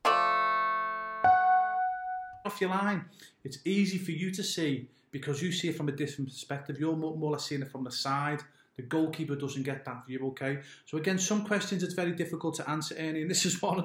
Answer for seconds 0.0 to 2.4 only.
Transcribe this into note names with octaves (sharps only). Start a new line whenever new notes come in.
F3 A3 D5
F#5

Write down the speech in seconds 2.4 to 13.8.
off your line. It's easy for you to see because you see it from a different perspective. You're more, more or less seeing it from the side. The goalkeeper doesn't get that view, okay? So again, some questions it's very difficult to answer, Ernie, and this is one of